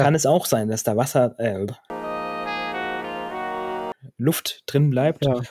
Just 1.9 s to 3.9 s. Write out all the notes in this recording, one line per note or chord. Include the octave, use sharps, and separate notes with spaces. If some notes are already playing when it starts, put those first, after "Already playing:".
Already playing: G#2 F3 A#3 D#4
D#5
G#4
F#4
F4
D#3 F#3 A#3 D#4 F#4